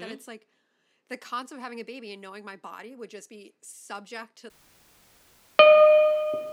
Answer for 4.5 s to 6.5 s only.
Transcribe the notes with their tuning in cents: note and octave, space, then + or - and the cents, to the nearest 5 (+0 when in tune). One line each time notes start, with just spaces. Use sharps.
D#5 -30